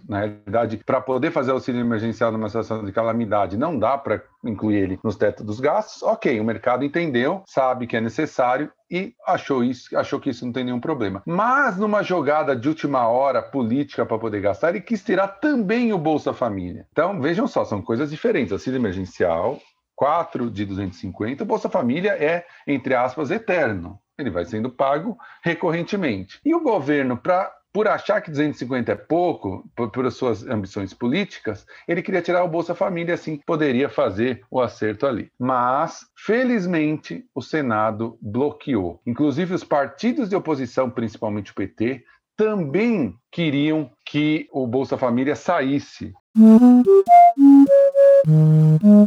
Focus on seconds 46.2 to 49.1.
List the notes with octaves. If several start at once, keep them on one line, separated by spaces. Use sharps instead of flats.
A3
B3
G4
F5
C#4
C#5
C#5
D#3
G#3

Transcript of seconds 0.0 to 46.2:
Na realidade, para poder fazer auxílio emergencial numa situação de calamidade, não dá para incluir ele nos tetos dos gastos, ok, o mercado entendeu, sabe que é necessário e achou isso, achou que isso não tem nenhum problema. Mas numa jogada de última hora política para poder gastar, ele quis tirar também o Bolsa Família. Então, vejam só, são coisas diferentes. Auxílio emergencial, 4 de 250, o Bolsa Família é, entre aspas, eterno ele vai sendo pago recorrentemente. E o governo, para por achar que 250 é pouco, por, por suas ambições políticas, ele queria tirar o Bolsa Família, assim poderia fazer o acerto ali. Mas, felizmente, o Senado bloqueou. Inclusive, os partidos de oposição, principalmente o PT, também queriam que o Bolsa Família saísse